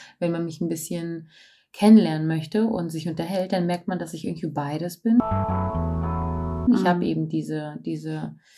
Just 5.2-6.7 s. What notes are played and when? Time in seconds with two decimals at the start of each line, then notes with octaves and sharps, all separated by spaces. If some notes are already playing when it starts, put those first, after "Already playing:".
Already playing: E3 A3 E4 A4
5.31 G2
5.48 F#2 C#3 F#3 B3 E4
5.74 E2
6.02 C#3 F#3 B3 E4